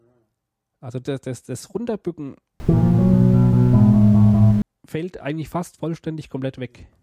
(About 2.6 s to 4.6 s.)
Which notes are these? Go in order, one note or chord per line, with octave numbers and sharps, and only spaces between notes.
A#2 E3
F3
A#2
F#3
B2
B2
B2
A2 G#3
A2
A2
A2